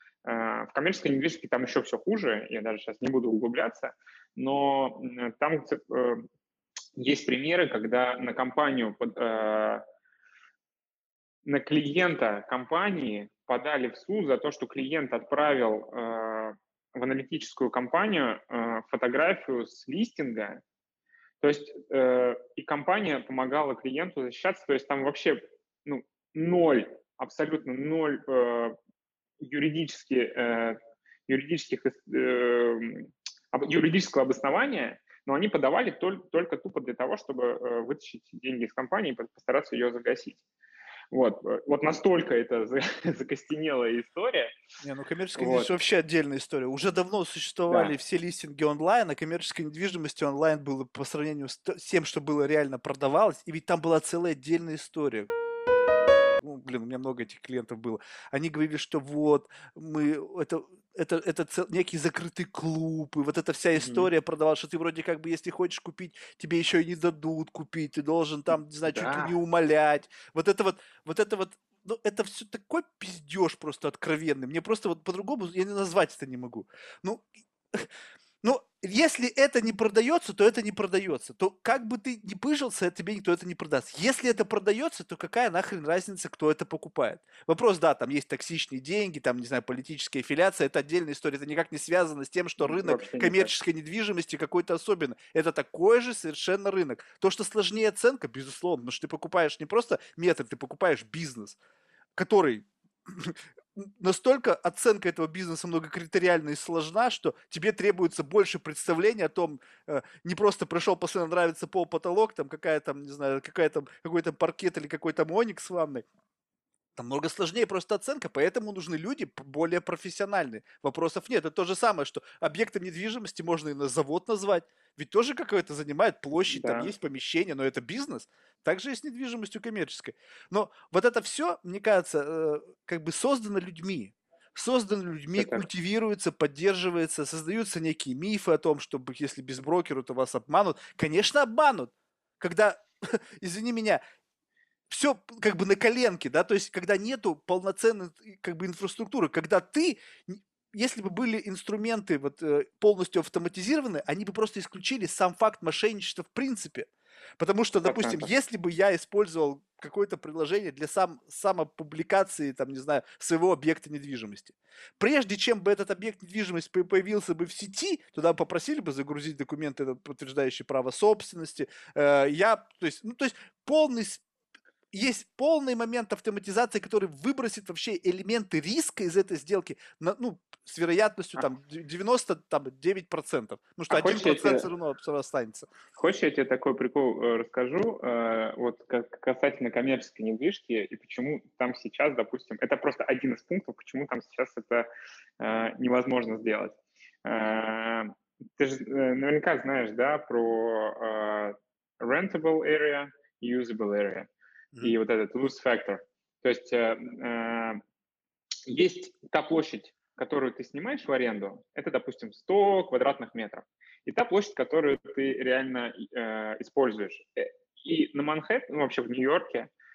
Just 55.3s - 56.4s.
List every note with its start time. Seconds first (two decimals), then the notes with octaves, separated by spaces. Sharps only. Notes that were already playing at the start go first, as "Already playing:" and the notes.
Already playing: A#4
55.67 B4
55.88 D#5
56.08 C#5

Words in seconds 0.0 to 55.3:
в коммерческой недвижимости там еще все хуже, я даже сейчас не буду углубляться, но там есть примеры, когда на компанию на клиента компании подали в суд за то, что клиент отправил э, в аналитическую компанию э, фотографию с листинга, то есть э, и компания помогала клиенту защищаться, то есть там вообще ну, ноль, абсолютно ноль э, юридически, э, юридических, э, юридического обоснования, но они подавали только, только тупо для того, чтобы э, вытащить деньги из компании и постараться ее загасить. Вот, вот настолько это закостенелая история. Не, ну коммерческая вот. недвижимость вообще отдельная история. Уже давно существовали да. все листинги онлайн, а коммерческая недвижимость онлайн было по сравнению с тем, что было реально продавалось, и ведь там была целая отдельная история.